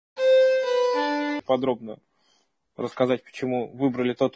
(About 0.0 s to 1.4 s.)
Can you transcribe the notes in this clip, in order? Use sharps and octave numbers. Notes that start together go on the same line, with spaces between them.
C5
B4
D4